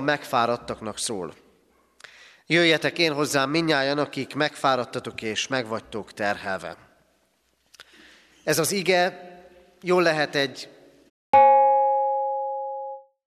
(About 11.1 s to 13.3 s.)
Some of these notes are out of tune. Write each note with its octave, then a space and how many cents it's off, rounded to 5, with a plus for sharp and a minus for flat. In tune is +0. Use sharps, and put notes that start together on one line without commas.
C5 +45 G#5 +0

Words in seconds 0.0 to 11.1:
a megfáradtaknak szól. Jöjjetek én hozzám minnyájan, akik megfáradtatok és megvagytok terhelve. Ez az ige jól lehet egy